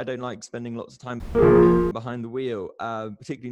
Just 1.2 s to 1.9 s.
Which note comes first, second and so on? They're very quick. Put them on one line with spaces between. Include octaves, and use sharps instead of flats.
A#3 G#4 F3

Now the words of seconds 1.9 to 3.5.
behind the wheel, uh, particularly